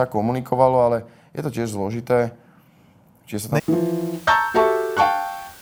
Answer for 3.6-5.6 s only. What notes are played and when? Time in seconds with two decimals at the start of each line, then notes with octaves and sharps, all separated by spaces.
3.68 E3 F3
4.27 A5 A#5 C#6 E6 G6 A6
4.54 F#4 G4 A4 E5 A5 C#6
4.97 F5 G5 A5 C#6 F#6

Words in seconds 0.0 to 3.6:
komunikovalo, ale je to tiež zložité. Čiže sa tam...